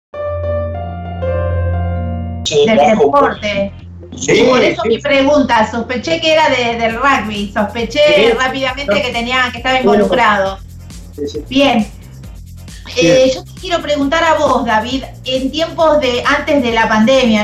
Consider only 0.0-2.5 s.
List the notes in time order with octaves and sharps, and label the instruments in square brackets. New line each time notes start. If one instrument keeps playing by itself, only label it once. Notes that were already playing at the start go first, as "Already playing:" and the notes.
[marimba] F2 [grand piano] D5
[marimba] A#3 [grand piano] D5
[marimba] F3 [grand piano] F5
[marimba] F2 [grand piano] F5
[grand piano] C5
D5
[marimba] F2
[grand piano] C5
[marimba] F3
[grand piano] F5
[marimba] A#3
A#3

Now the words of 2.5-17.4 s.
Del deporte. Sí, Por eso sí. mi pregunta, sospeché que era de- del rugby, sospeché Sí. rápidamente que tenía que estaba involucrado. Sí, sí. Bien. Eh, yo te quiero preguntar a vos, David, en tiempos de antes de la pandemia,